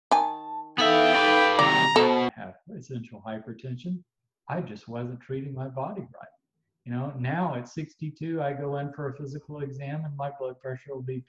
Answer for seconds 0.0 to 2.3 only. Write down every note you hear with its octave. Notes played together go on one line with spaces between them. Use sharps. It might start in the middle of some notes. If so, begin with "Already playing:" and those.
D#3 G#5 A5
B3 D#4 A4 E5 F5 G5
B4 D5
C3 D#3 D5 A#5
B2 A4 C5 A5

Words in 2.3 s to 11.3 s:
have essential hypertension. I just wasn't treating my body right. You know, now at 62, I go in for a physical exam and my blood pressure will be